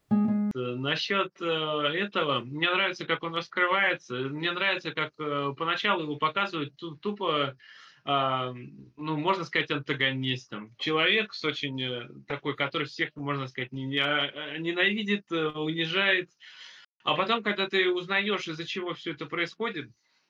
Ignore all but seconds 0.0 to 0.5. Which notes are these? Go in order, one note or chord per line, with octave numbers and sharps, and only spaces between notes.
G#3
G#3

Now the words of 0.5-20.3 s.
Насчет э, этого, мне нравится, как он раскрывается. Мне нравится, как э, поначалу его показывают тупо ну, можно сказать, антагонистом. Человек с очень э, такой, который всех, можно сказать, а, ненавидит, э, унижает. А потом, когда ты узнаешь, из-за чего все это происходит,